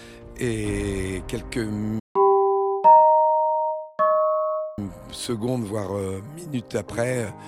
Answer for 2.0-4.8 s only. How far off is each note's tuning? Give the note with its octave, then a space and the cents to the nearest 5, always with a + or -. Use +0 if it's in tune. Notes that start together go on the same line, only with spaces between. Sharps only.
G4 +0 G5 +0 B5 +15
D#5 +0 A#5 +0
D#5 +0 C#6 +0 E6 -40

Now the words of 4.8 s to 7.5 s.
secondes, voire euh, minutes après, euh,